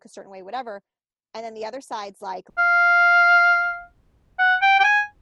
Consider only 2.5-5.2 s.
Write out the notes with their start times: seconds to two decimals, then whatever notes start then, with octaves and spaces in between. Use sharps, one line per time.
2.58 F5
4.39 F#5
4.62 G5
4.80 G5
4.84 G#5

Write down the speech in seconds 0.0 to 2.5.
a certain way, whatever. And then the other side's like,